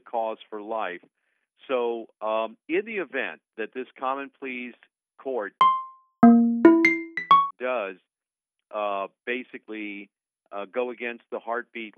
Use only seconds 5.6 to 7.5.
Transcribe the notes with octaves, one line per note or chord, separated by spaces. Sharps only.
C6
A#3
E4
C7
B6
C#6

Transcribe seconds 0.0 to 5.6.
cause for life. So, um, in the event that this common pleas court